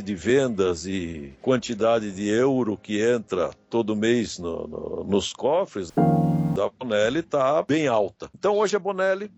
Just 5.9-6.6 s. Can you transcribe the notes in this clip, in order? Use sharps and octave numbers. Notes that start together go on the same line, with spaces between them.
F2 D#3 A#3 C#4 F5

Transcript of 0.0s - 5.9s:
de vendas e quantidade de euro que entra todo mês no- no- nos cofres,